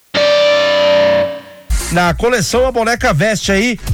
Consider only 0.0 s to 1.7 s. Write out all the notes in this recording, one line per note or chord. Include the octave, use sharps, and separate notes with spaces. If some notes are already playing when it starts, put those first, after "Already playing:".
F#2 D5